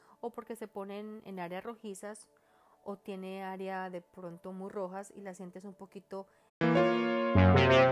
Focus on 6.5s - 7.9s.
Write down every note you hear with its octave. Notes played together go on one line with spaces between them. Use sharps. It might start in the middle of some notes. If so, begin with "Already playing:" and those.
E3 A#3
A#3 F4 C#5
F#2
C3
C3